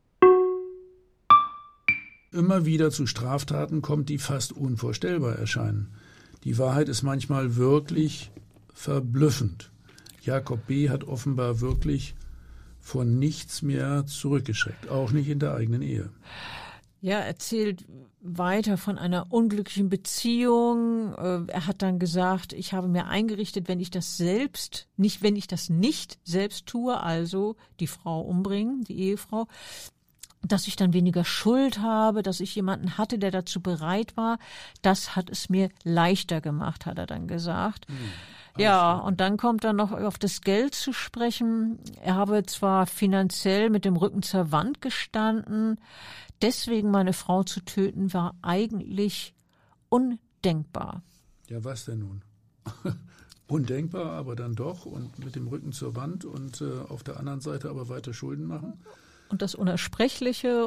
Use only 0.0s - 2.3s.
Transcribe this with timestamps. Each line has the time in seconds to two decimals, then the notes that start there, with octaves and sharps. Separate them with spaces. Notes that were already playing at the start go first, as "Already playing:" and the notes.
0.22 F#4
1.30 D6
1.88 D7